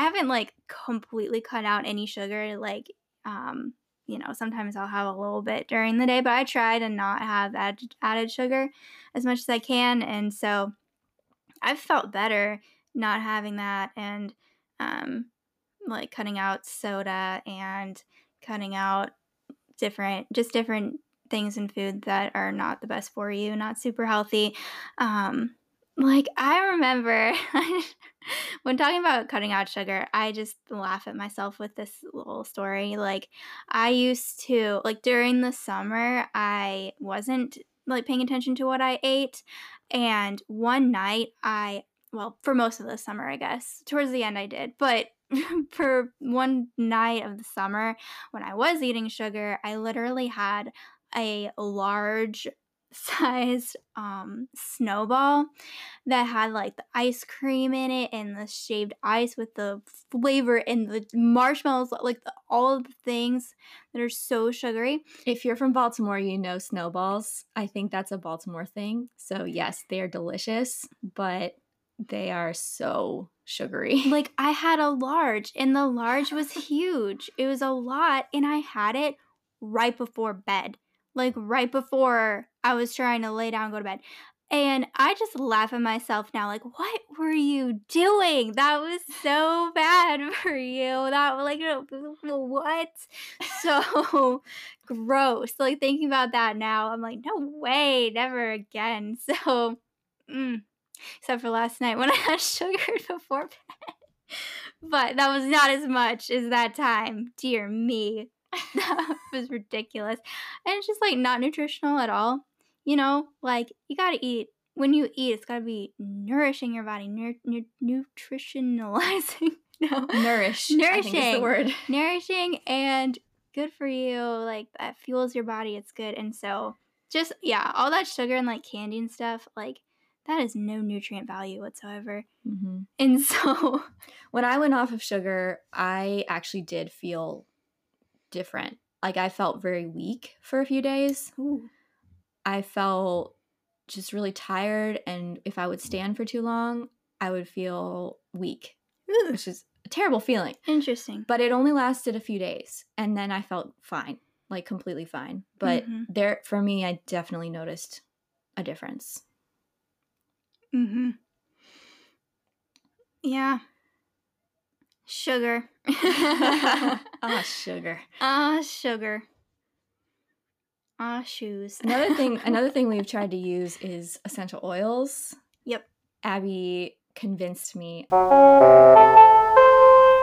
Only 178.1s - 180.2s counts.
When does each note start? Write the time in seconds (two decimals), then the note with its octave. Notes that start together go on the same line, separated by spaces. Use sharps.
178.12 F#3
178.30 C#4
178.60 C3
178.96 A4
179.16 A4
179.57 C5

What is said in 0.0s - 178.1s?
haven't like completely cut out any sugar. Like, um, you know, sometimes I'll have a little bit during the day, but I try to not have added, added sugar as much as I can. And so I've felt better not having that and um, like cutting out soda and cutting out different, just different things in food that are not the best for you, not super healthy. Um, like I remember when talking about cutting out sugar, I just laugh at myself with this little story. Like I used to like during the summer, I wasn't like paying attention to what I ate, and one night I well, for most of the summer, I guess. Towards the end I did, but for one night of the summer when I was eating sugar, I literally had a large sized um, snowball that had like the ice cream in it and the shaved ice with the flavor and the marshmallows, like the, all of the things that are so sugary. If you're from Baltimore, you know snowballs. I think that's a Baltimore thing. So, yes, they are delicious, but they are so sugary. Like, I had a large, and the large was huge. It was a lot, and I had it right before bed like right before I was trying to lay down go to bed. And I just laugh at myself now, like, what were you doing? That was so bad for you. That like what? So gross. Like thinking about that now, I'm like, no way, never again. So, mm. except for last night when I had sugar before bed. But that was not as much as that time. Dear me. That was ridiculous. And it's just like not nutritional at all. You know, like you gotta eat. When you eat, it's gotta be nourishing your body, nur- nu- nutritionalizing. no, Nourish. I think is Nourishing. the word. nourishing and good for you. Like that fuels your body. It's good. And so, just yeah, all that sugar and like candy and stuff, like that is no nutrient value whatsoever. hmm And so, When I went off of sugar, I actually did feel different. Like I felt very weak for a few days. ooh, I felt just really tired, and if I would stand for too long, I would feel weak, ooh, which is a terrible feeling. interesting. But it only lasted a few days, and then I felt fine, like completely fine. But Mhm. there, for me, I definitely noticed a difference. Mm-hmm. Yeah. Sugar. ah, sugar. Ah, sugar. Ah, shoes. Another thing, another thing we've tried to use is essential oils. Yep. Abby convinced me